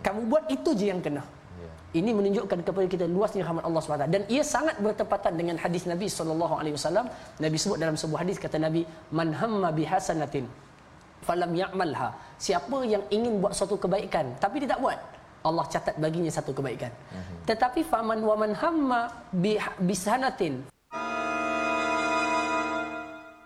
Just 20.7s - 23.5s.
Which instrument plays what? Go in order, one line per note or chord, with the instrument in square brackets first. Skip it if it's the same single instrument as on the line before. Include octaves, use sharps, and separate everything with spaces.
[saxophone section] D#2 A2 E5 [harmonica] F5 B5 D#6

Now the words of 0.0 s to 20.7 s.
Kamu buat itu je yang kena. Ini menunjukkan kepada kita luasnya rahmat Allah SWT dan ia sangat bertepatan dengan hadis Nabi sallallahu alaihi wasallam. Nabi sebut dalam sebuah hadis kata Nabi, "Man hamma bihasanatin falam ya'malha." Siapa yang ingin buat suatu kebaikan tapi dia tak buat, Allah catat baginya satu kebaikan. Uh-huh. Tetapi faman wa man hamma bisanatin